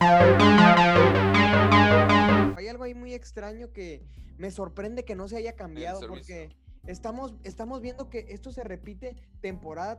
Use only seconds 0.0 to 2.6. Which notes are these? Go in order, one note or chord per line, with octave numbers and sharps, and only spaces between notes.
F3
G2
G#3
F3
F3
G2
G2
G#3
G2
G#3
G2
G#3
G2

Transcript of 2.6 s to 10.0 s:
hay algo ahí muy extraño que me sorprende que no se haya cambiado porque estamos, estamos viendo que esto se repite temporada